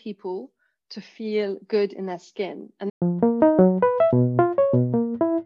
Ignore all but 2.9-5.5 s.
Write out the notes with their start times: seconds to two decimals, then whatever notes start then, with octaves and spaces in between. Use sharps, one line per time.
3.02 F3
3.23 A#3
3.42 D#4
3.59 F#3
3.82 B4
4.00 E5
4.13 B2
4.39 F4
4.58 C#5
4.73 B2
4.93 A#3
5.21 E4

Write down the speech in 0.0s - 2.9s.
people to feel good in their skin. And